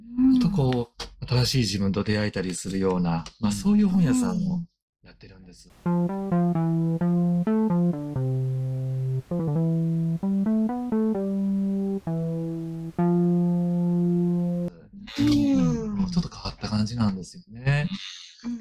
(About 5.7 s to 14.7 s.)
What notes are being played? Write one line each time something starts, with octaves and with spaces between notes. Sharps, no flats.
F3
G3
F3
E3
F3
A3
F3
D3
C3
F3
E3
D3
E3
G3
A3
B3
A3
G3
E3
F3